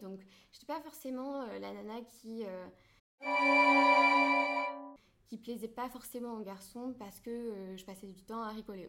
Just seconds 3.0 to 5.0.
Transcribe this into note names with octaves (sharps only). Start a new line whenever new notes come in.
C#4 D5 F5 G5 B5 D7